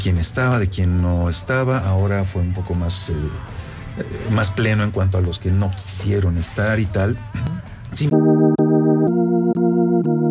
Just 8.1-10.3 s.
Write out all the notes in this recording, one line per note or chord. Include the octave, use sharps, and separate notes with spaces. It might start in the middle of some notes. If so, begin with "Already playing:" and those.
D#3 A#3 D#4 G4
D#3 A#3 D#4 G4
F3 A#3 F4
F3 A#3 F4
D#3 A#3 F4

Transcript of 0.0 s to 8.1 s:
quién estaba, de quién no estaba. Ahora fue un poco más, eh, eh, más pleno en cuanto a los que no quisieron estar y tal, sin